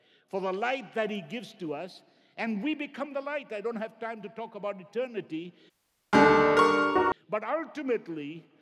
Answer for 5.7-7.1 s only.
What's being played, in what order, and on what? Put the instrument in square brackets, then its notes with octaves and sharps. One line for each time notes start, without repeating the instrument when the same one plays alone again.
[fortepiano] D#2 D3 [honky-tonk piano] G3 D4
[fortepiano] A#4 C#6
[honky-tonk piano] F#4 A#5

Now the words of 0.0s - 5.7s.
for the light that He gives to us, and we become the light. I don't have time to talk about eternity,